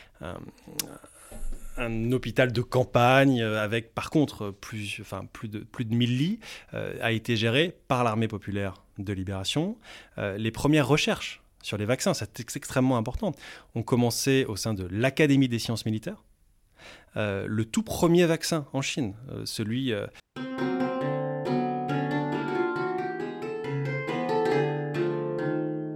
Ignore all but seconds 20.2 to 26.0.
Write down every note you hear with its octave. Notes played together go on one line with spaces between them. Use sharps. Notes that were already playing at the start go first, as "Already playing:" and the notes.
C4
F#3 A#3 C4
C4
D3
F#3 B3
D3 C#4
D4
G3 A#3 E4
F#4
F4
E3 F#4
G4
G#3 B3 G#4
A4
C#3 B4
C5
E3 G#3 B3 B4
A4
G4
D3 G#4
F3 A3
D#3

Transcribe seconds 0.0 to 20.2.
un, un hôpital de campagne avec par contre plus, enfin, plus, de, plus de 1000 lits a été géré par l'armée populaire de libération. Euh, les premières recherches sur les vaccins, c'est extrêmement important, ont commencé au sein de l'Académie des sciences militaires. le tout premier vaccin en Chine, celui